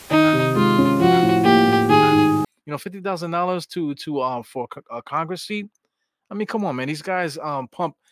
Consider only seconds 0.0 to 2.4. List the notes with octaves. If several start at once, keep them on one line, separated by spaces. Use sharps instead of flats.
D#3 D#4
C3
G#3 F4
C#4
F3 F#4
A2
A#3 G4
A2
D#3 G#4
G#2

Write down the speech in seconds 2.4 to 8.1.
You know, fifty thousand dollars to to um for a Congress seat. I mean, come on, man. These guys um pump